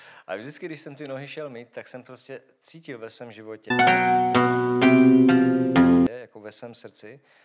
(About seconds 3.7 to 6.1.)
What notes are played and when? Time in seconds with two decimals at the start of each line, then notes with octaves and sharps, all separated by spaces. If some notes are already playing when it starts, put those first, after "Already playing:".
Already playing: B2 A5
3.79 F#5
3.87 F#3 G5
4.35 B2
4.81 C3 G5
5.29 F3
5.76 F2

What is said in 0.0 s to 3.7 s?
Ale vždycky, když jsem ty nohy šel mít, tak jsem prostě cítil ve svém životě,